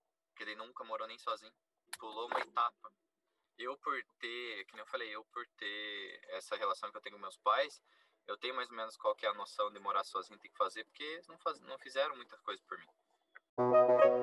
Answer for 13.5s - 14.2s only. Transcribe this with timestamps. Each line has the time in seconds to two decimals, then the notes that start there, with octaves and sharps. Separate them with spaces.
13.58 B2
13.72 B2 D#5
13.87 B2
13.97 D#5
14.01 B2 C#5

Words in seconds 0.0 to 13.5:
Porque ele nunca morou nem sozinho. Pulou uma etapa eu por ter, que nem eu falei, eu por ter essa relação que eu tenho com meus pais, eu tenho mais ou menos qual que é a noção de morar sozinho, tem que fazer, porque eles não, faz, não fizeram muitas coisas por mim.